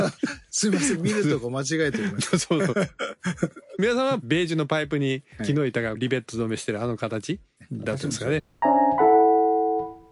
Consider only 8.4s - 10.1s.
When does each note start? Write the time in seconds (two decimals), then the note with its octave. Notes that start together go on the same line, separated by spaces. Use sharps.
8.62 C#4 D4 C5 E5 G#5 A#5
8.98 E4 A4 F#5 B5